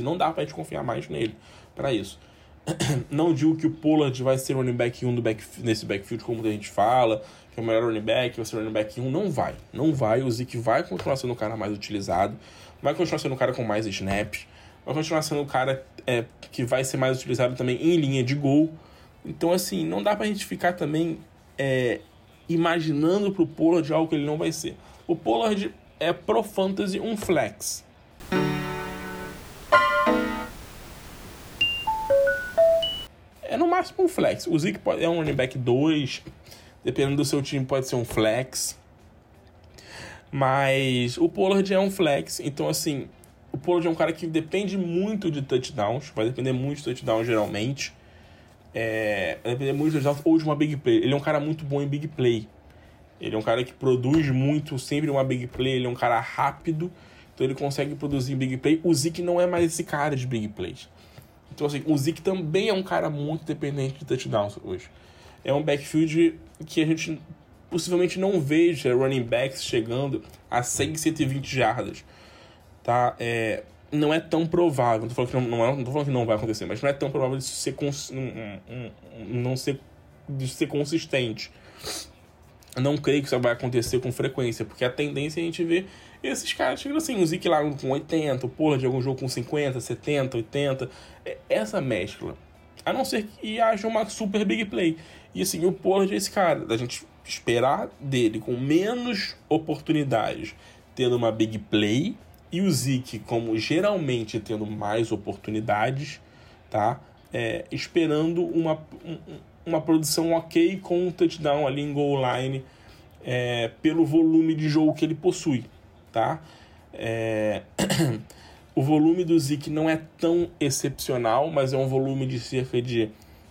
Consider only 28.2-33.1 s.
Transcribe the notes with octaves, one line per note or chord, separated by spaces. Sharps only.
D3 F#3
D5 C6 F6 B6
A3 B3 D#4
F7
A5
C#5
F#6
E5
F#7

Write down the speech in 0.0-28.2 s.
Não dá pra gente confiar mais nele para isso. Não digo que o Pollard vai ser running back 1 do back, nesse backfield, como a gente fala, que é o melhor running back, vai ser running back 1. Não vai. Não vai. O Zeke vai continuar sendo o cara mais utilizado, vai continuar sendo o cara com mais snaps, vai continuar sendo o cara é, que vai ser mais utilizado também em linha de gol. Então, assim, não dá pra gente ficar também é, imaginando pro Pollard algo que ele não vai ser. O Pollard é pro fantasy um flex.